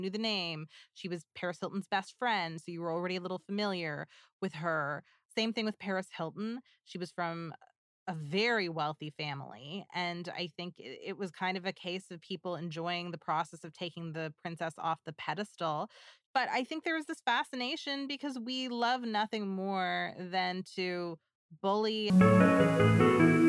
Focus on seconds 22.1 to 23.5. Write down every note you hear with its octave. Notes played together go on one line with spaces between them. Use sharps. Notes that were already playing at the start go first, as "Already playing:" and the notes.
Already playing: F#3
A2 A4 C#5
C#4 B4 D#5
E3 G#4 B4
A2 G#4 B4
B3 F#4 A4
E3 E4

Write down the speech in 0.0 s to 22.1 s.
knew the name. She was Paris Hilton's best friend, so you were already a little familiar with her. Same thing with Paris Hilton. She was from a very wealthy family. And I think it, was kind of a case of people enjoying the process of taking the princess off the pedestal. But I think there was this fascination because we love nothing more than to bully